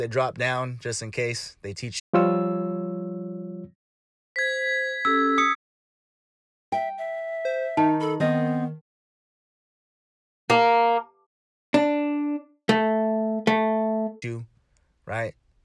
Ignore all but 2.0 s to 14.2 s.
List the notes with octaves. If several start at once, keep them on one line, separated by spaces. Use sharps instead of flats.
F3 G3 F4 C#5 E6
C5 G#6 B6
C#4 G4 A4 E6
D#6 C#7
E5 G5
E5
C5
D#3 D#4 A5
A4 B5
D#3 B3 C4 D#5
A#3
D4
A3
A3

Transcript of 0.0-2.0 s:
that drop down just in case they teach